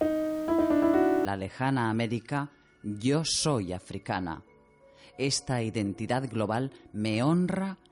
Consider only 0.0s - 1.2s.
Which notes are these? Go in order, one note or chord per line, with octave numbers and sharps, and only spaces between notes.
D#4
E4
D#4
D4
E4
F#4